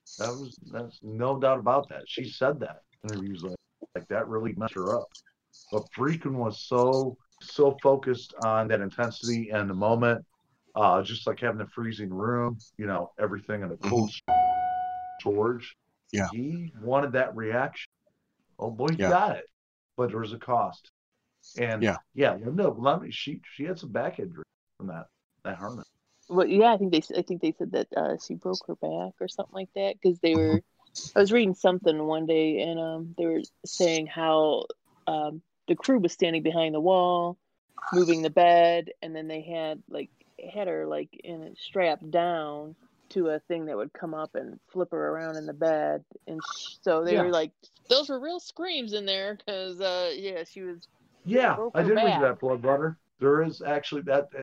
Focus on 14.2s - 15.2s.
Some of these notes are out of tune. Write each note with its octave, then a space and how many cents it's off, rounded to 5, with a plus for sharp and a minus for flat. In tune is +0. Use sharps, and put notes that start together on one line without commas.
F#5 -15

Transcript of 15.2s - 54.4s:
storage. Yeah, he wanted that reaction. Oh boy, he yeah. got it, but there was a cost. And yeah, yeah, no, she she had some back injury from that that harness. Well, yeah, I think they I think they said that uh, she broke her back or something like that because they were. I was reading something one day and um, they were saying how um, the crew was standing behind the wall, moving the bed, and then they had like had her like in it strapped down to a thing that would come up and flip her around in the bed, and sh- so they yeah. were like, those were real screams in there because uh, yeah, she was yeah, I did read that, blood brother. There is actually that.